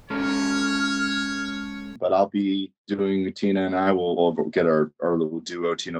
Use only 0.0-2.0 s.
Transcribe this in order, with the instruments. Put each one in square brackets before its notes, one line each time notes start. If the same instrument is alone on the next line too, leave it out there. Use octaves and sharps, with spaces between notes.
[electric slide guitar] G#3 C#4 A4 [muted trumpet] C#5 [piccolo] F6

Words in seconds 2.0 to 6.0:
But I'll be doing Tina and I will we'll get our our little duo Tina